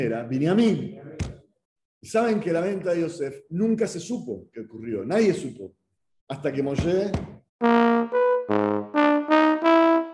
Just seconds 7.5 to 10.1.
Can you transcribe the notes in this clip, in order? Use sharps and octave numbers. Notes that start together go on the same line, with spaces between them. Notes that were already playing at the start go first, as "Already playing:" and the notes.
A#3
B4
G#2
D4
D#4
E4